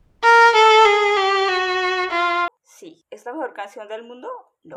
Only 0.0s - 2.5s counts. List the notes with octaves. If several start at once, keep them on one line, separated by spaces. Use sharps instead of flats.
A#4
A4
G#4
G4
F#4
F4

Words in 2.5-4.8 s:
Sí. ¿Es la mejor canción del mundo? No.